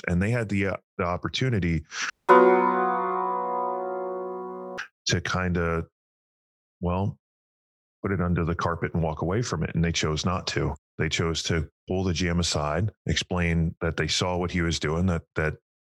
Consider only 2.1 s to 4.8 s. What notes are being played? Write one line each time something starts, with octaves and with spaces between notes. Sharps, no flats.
F#3 B3 F4 F#5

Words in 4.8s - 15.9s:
to kind of well put it under the carpet and walk away from it and they chose not to. They chose to pull the GM aside, explain that they saw what he was doing that that